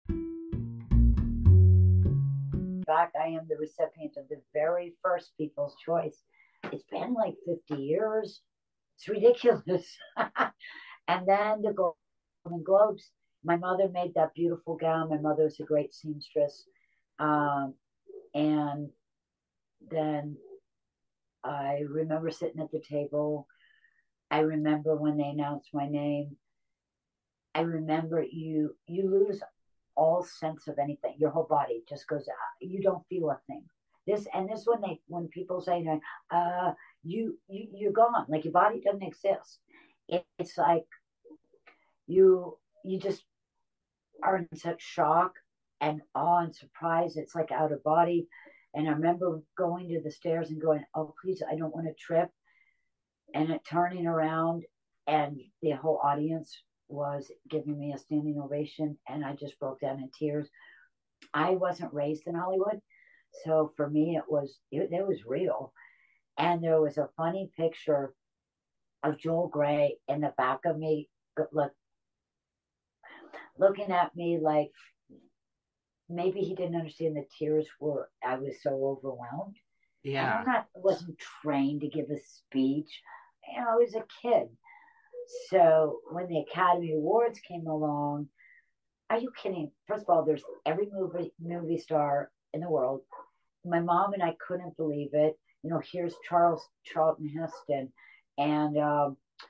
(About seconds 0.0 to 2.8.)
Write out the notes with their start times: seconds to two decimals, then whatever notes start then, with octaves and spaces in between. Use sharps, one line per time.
0.09 E4
0.53 A#2
0.91 A#1
1.17 D#1
1.46 F#2
2.05 C#3
2.54 F#3